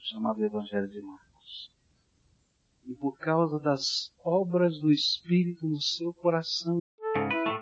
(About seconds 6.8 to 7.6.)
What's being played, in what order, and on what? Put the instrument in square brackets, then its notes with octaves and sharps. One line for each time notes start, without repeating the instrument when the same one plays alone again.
[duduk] A4
[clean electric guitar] G#2 C#3
[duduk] E4 [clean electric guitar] B4
[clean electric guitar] A2 F3 A3